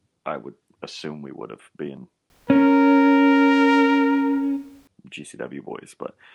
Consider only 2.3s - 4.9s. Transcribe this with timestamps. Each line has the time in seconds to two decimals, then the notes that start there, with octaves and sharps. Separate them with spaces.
2.50 C#4 A#4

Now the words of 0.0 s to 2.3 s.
I would assume we would have being